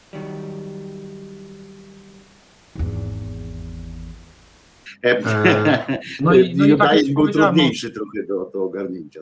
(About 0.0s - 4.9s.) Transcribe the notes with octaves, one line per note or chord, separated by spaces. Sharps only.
D#3 F#3 G3
G#1 E2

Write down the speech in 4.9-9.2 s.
E, No i, no i tak był no, trudniejszy trochę do, do ogarnięcia.